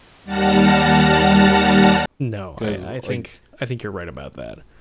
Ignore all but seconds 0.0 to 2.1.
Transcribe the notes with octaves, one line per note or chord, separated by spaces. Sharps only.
D#2 G3 F#5 A5 F6 A#6